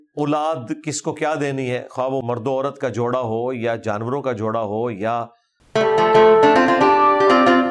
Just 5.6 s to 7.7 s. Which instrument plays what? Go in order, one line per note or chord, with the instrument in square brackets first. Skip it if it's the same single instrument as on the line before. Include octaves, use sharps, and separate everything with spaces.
[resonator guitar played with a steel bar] A3
[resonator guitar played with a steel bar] G3 [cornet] A4
[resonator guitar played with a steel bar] F3 A3
F3 A3
A3 D4
C4 F4
C4 F4
[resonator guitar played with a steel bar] D4 G4 [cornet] D5
[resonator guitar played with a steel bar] G4
C4 F4
C4 F4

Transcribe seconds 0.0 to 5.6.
اولاد کس کو کیا دینی ہے؟ خواہ وہ مرد و عورت کا جوڑا ہو یا جانوروں کا جوڑا ہو یا